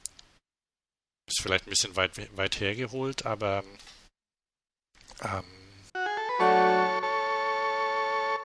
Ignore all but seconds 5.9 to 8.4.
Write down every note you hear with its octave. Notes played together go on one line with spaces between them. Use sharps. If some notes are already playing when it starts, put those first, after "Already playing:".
F#4
G#4
A4
B4
F#3 A3 D4 F#4 A4 C#5
A4 C#5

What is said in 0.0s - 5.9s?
Ist vielleicht ein bisschen weit, weit hergeholt, aber ähm,